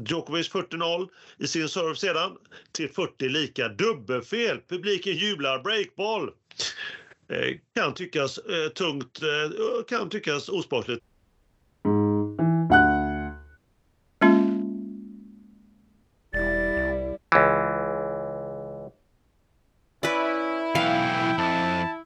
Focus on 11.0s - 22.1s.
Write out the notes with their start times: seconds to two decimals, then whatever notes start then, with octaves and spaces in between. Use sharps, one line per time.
11.85 G#2
12.39 E3
12.70 D2 F#5 F#6
14.21 G#3 A#3 C#4 F4
16.34 E1 G3 E4 D5 A6
16.76 C2
17.32 C#2 E3
20.03 C#4 E4 B4 D5
20.75 B1 E3 F5 G5
21.38 F2 A5